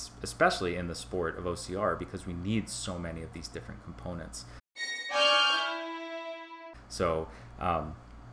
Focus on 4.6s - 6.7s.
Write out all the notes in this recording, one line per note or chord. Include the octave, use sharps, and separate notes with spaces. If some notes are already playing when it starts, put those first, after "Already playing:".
A#6 C#7
D5 G#5 C#6 F6 G6
E4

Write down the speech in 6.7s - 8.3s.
So. Um,